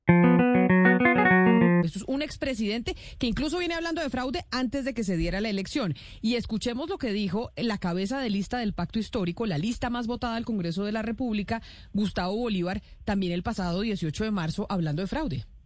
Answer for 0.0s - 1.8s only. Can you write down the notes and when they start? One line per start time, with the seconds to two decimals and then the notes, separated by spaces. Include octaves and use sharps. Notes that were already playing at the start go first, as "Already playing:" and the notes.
0.09 F3
0.24 B3
0.39 B3
0.55 F#3
0.70 F#3
0.85 B3 F#4
1.00 B3
1.05 F4
1.15 F#3 G#4
1.25 F#4
1.31 F#3
1.46 A#3
1.61 F3